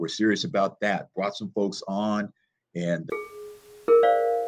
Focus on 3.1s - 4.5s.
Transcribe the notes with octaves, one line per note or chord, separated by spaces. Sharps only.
G#4
E4 G#4 A#4
C5 D5 F5